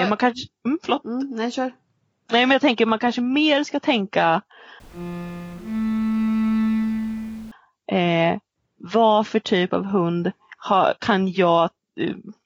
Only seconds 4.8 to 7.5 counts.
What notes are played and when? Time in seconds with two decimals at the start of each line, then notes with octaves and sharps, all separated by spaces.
4.93 F3
5.62 A3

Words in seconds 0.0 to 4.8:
Eh, man kanske, mm, förlåt. Mm, nej, kör. Nej men jag tänker man kanske mer ska tänka